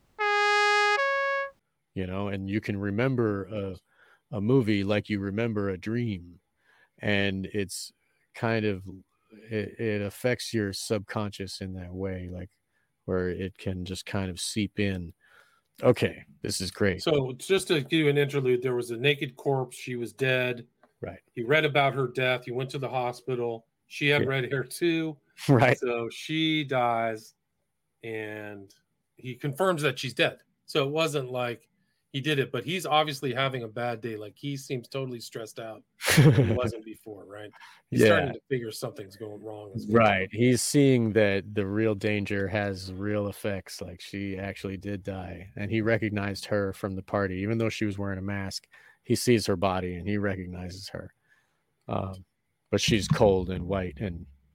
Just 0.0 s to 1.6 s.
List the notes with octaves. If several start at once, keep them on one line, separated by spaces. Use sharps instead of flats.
G#4
C#5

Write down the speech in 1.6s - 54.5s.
you know, and you can remember a, a movie like you remember a dream. And it's kind of it, it affects your subconscious in that way like where it can just kind of seep in okay this is great So just to give you an interlude, there was a naked corpse. She was dead. right He read about her death. He went to the hospital. She had Yeah. red hair too. right So she dies, and he confirms that she's dead. So it wasn't like he did it, but he's obviously having a bad day. Like he seems totally stressed out. He wasn't before, right? He's Yeah. starting to figure something's going wrong. right he's seeing that the real danger has real effects like she actually did die and he recognized her from the party even though she was wearing a mask he sees her body and he recognizes her um, but she's cold and white and